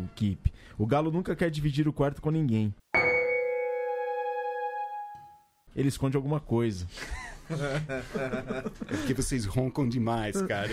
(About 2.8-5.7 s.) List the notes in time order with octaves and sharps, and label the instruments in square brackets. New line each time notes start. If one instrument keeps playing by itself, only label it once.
[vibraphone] B4 C5 [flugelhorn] G#5 [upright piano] C#7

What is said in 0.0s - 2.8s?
Keep. O Galo nunca quer dividir o quarto com ninguém.